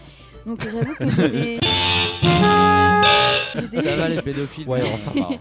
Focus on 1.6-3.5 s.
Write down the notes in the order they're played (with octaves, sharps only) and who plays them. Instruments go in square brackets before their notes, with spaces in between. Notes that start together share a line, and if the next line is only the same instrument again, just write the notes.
[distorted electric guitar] F4 A4
[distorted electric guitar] E2 D3 [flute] F4
[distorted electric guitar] F#2 [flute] G#4
[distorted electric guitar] C5 D5